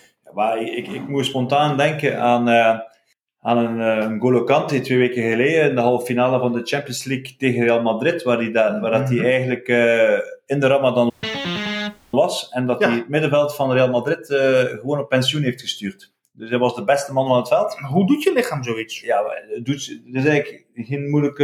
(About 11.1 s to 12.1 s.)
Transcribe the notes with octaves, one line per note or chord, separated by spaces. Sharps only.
A3
C#4
F3
G#3
G#3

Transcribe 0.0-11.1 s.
Ja, maar ik, ik, moet spontaan denken aan, uh, aan een, een Golo Kante twee weken geleden in de halve finale van de Champions League tegen Real Madrid, waar hij, dat, waar dat hij eigenlijk uh, in de Ramadan